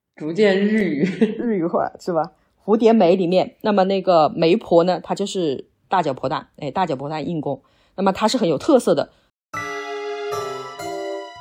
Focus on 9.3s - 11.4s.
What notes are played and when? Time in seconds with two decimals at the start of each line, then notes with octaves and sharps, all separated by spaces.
9.54 D4 G#4 F5 E6 B6
10.32 C3 A4 D5 B5
10.79 E4 G4 D5 F5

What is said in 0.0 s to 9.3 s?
逐渐日语，日语化是吧？蝴蝶梅里面，那么那个媒婆呢，她就是大脚婆蛋，哎，大脚婆蛋硬功，那么她是很有特色的。